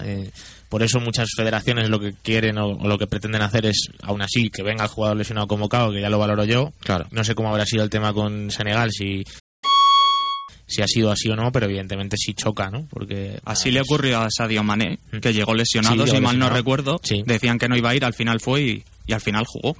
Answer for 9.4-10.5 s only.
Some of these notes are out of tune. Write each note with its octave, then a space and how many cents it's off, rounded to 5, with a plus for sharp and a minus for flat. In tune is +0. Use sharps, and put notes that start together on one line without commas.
C#6 +0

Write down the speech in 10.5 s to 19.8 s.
si ha sido así o no, pero evidentemente sí choca, ¿no? Porque Así le ocurrió a Sadio Mané, que llegó lesionado, Sí, si mal no recuerdo. Sí. Decían que no iba a ir, al final fue y y al final jugó.